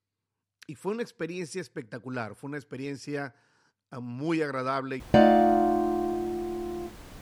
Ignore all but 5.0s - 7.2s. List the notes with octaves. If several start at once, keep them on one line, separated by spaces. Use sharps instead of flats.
A3 D#4 F4 D5 F5 F#5